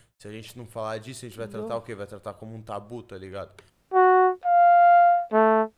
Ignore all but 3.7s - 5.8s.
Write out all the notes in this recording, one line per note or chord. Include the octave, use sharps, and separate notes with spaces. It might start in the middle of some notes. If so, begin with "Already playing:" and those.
F#4
F5
A3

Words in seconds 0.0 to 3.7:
Se a gente não falar disso, a gente vai Entendeu? tratar o quê? Vai tratar como um tabu, tá ligado?